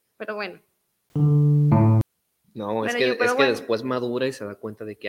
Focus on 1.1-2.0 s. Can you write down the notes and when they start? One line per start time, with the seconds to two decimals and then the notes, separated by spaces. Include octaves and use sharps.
1.16 D3
1.72 A2